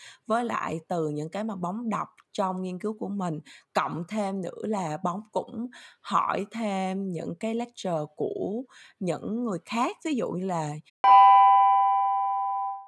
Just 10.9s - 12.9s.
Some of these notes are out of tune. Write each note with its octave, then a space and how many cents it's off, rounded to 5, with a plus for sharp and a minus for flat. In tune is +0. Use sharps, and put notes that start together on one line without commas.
G5 +5 B5 +20